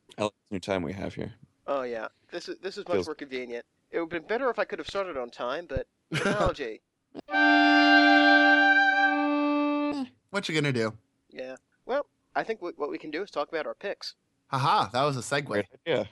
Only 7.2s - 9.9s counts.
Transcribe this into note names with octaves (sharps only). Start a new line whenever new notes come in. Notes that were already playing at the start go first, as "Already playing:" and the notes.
D4 F5 G5
D4